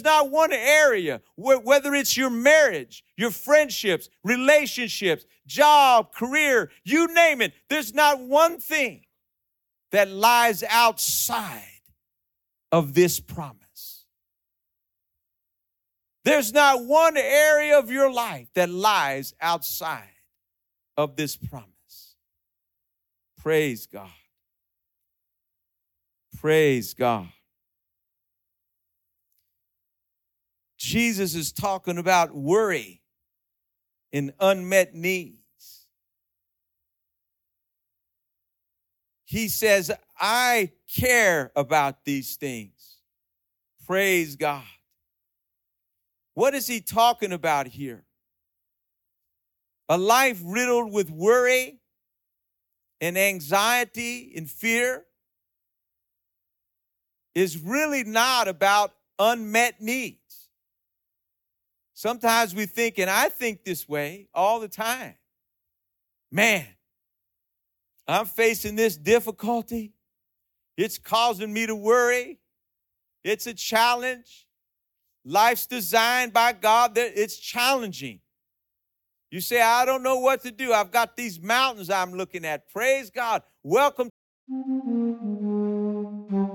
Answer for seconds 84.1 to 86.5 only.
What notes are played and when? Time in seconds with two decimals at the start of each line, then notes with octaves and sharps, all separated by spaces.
84.49 C4
84.66 C4
84.85 A#3
85.21 G#3
85.39 G#3
86.29 G3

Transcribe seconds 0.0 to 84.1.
not one area, where, whether it's your marriage, your friendships, relationships, job, career, you name it. There's not one thing that lies outside of this promise. There's not one area of your life that lies outside of this promise. Praise God. Praise God. Jesus is talking about worry and unmet needs. He says, I care about these things. Praise God. What is he talking about here? A life riddled with worry and anxiety and fear is really not about unmet needs. Sometimes we think, and I think this way all the time man, I'm facing this difficulty. It's causing me to worry. It's a challenge. Life's designed by God that it's challenging. You say, I don't know what to do. I've got these mountains I'm looking at. Praise God. Welcome